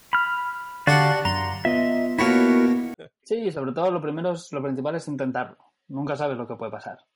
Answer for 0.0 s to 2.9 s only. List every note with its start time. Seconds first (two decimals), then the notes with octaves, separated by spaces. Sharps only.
0.13 B5 F6
0.87 D3 D4 F#4 G4 D5 F5 F#5
1.25 F#2 A#5 C6
1.65 B3 F4 D#5 E5
2.19 B2 A#3 E4 F#4 A#4 C#5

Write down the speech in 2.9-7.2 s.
sí, sobre todo lo primero, lo principal es intentarlo. Nunca sabes lo que puede pasar.